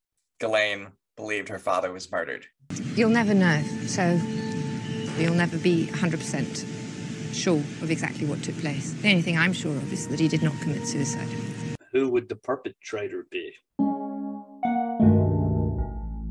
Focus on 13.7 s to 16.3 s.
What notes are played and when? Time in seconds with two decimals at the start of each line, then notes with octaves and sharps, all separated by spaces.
13.79 G#3 C#4
14.63 A#3 F#5
15.00 C#2 G2 B2 D#3 G#3 A3
15.78 A1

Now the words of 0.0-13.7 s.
Ghislaine believed her father was murdered. You'll never know, so you'll never be 100% sure of exactly what took place. The only thing I'm sure of is that he did not commit suicide. Who would the perpetrator be?